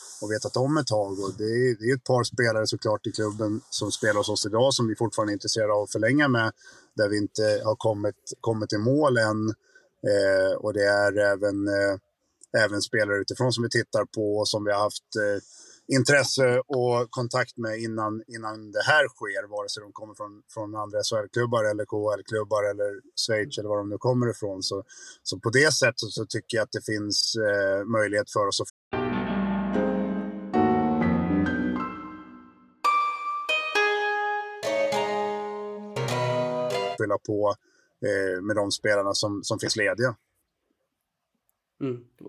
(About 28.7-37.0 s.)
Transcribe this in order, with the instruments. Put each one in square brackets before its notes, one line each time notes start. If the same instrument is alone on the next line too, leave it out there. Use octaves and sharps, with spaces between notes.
[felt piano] B1 [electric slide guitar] G4
[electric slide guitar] G3 B3 A4
G3 A3
[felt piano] G#3 C4 D#4
[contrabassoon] D#2 [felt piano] G#2 A3 F#4
[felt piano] F2 B6
[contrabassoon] G2
[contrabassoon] B1 [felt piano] G6
[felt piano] C6 E6
[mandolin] D6
D#5
G#4
[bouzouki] A3 D#4 C#5
G#3 D#5 A#5
C3 F#3 G3 A#4
B2 D#3 B4 D#5
G3 B4 F5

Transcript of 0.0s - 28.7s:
och vetat om ett tag. Och det, är, det är ett par spelare såklart i klubben som spelar hos oss idag som vi fortfarande är intresserade av att förlänga med. Där vi inte har kommit, kommit i mål än. Eh, och det är även eh, även spelare utifrån som vi tittar på och som vi har haft eh, intresse och kontakt med innan, innan det här sker, vare sig de kommer från, från andra SHL-klubbar eller KHL-klubbar eller Schweiz eller var de nu kommer ifrån. Så, så på det sättet så tycker jag att det finns eh, möjlighet för oss att